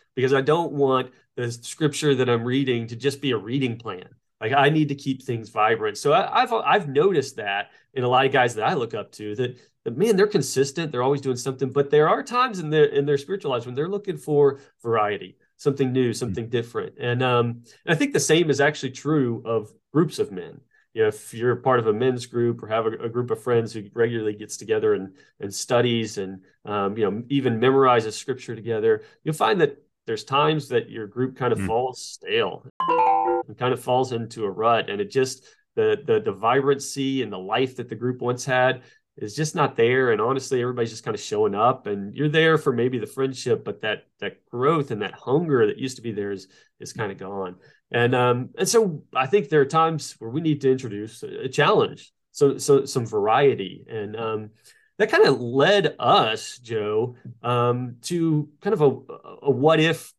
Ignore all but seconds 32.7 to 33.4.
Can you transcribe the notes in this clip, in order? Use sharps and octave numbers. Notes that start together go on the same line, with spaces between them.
C6
E4 B4 B5
A5
G5
F4 B4